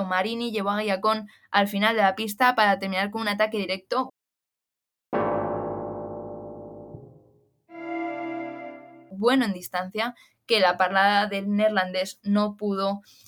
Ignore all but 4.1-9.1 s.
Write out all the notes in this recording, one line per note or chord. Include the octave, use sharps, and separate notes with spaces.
G#1 G2 A#2 E3 A3 C#5
C3 D4 E4 F5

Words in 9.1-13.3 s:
bueno en distancia que la parlada del neerlandés no pudo